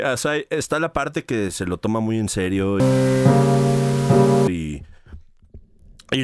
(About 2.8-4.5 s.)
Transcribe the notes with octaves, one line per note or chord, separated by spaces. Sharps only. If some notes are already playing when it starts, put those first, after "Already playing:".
Already playing: C3 G3 C4
C#3 G3 A#3
C#3 G3 A#3